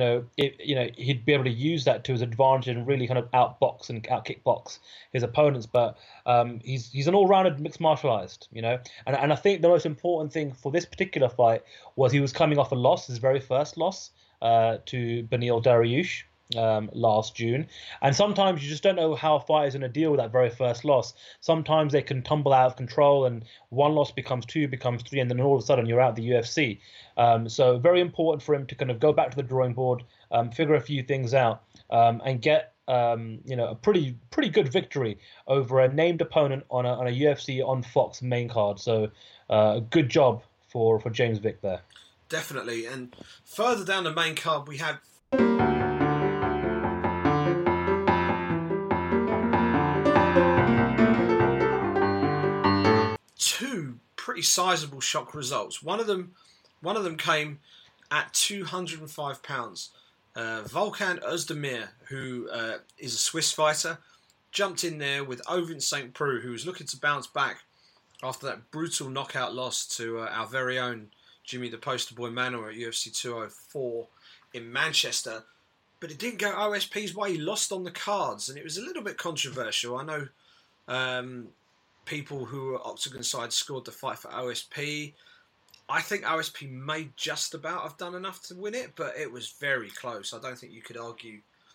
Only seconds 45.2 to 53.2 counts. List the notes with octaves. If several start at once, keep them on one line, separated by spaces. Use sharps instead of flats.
C4
G3 A#3
D2
D2
D3
G3
D2
F3 A3
F2
F2
D3
F3
F2
G3
F2
F2
E3
G3
F2
G3 A#3
F2 A3
A#3
F2 A#3
D3
G3
D4
F2
F3 C4
C2
A#3
C2
A#2 A3
F3 A#3
A4
C2
A#4
G3 A4
G4
G2 F4
G4
G2
D3
G3
G2
A2 A4